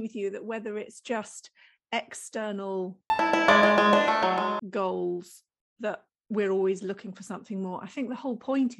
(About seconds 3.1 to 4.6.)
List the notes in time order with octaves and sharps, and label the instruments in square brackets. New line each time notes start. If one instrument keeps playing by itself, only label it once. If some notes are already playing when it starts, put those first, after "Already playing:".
Already playing: [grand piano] A5
[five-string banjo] E4
E4
[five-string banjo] G#3 [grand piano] D5
[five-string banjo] G#3
G#3
D4
A3
F#3
G#3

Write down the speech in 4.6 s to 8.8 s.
goals that we're always looking for something more. I think the whole point